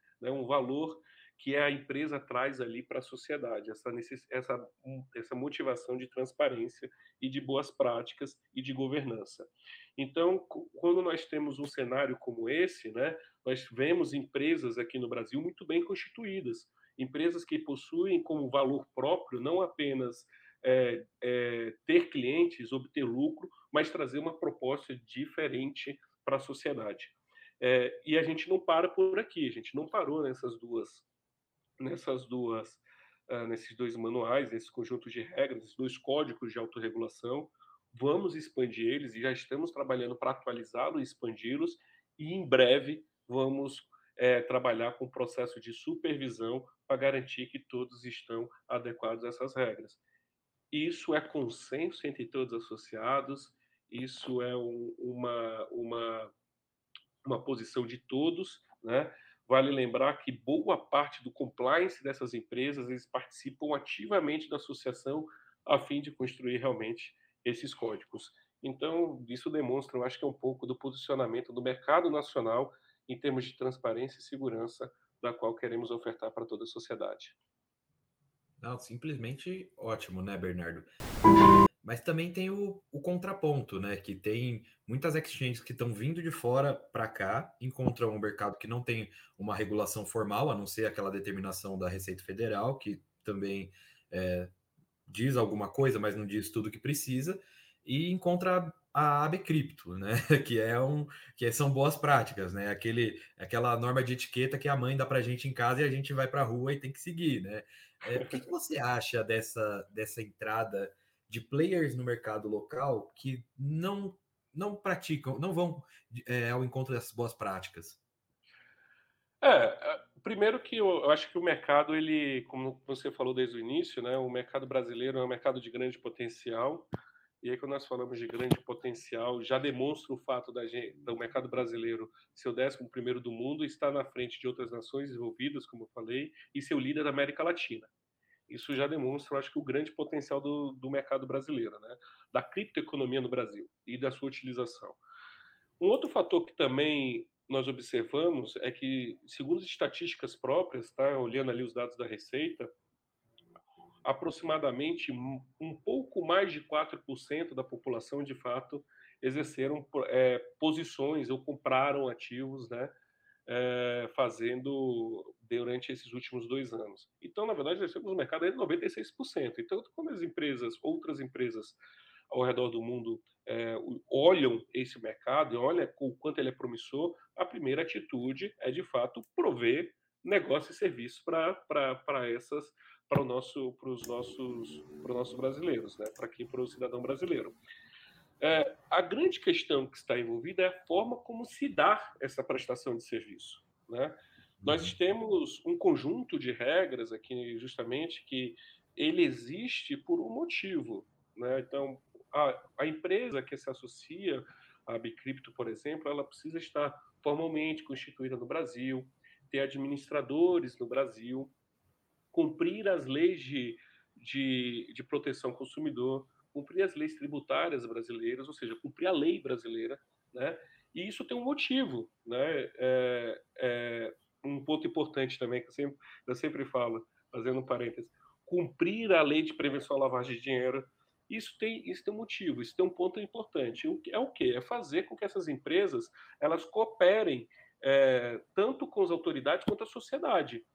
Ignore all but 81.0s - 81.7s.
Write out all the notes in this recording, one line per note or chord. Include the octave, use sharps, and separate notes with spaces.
A2 E3 G3 B5
C6